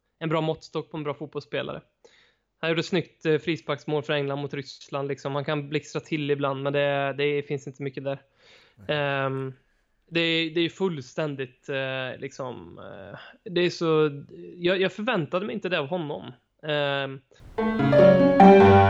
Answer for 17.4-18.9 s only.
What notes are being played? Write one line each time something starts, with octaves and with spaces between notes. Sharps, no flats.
A3
C#3
D5
F#3 C#5
C#4
G3 G5
G2